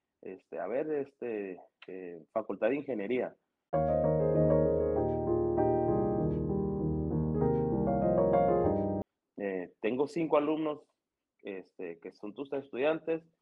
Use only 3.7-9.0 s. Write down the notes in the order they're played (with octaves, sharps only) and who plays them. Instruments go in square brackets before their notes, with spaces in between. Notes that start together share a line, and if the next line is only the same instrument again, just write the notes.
[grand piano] D#2 C#5 F5
C5 D#5
D#3 A#4 C#5
G#4 C5
D#2 C5 D#5
A#4 C#5
D#2 G#4 C5
G#4 C5
A#2 D#4 G4
A#2 F4 G#4
A#2 D#4 G4
C2 F4 G#4
D#2
G3
D#2
D#2
G#4
C3 G4 A#4
C2
C#5 F5
F3 C5 D#5
A#4 C#5
F3 C#5 F5
F4 G#4
G2 D#4 G4